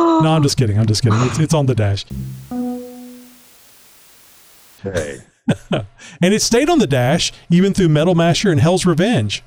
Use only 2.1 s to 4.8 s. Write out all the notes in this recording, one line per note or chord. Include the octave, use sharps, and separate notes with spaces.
C2
B3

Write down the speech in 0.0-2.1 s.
no, I'm just kidding. I'm just kidding. It's, it's on the dash.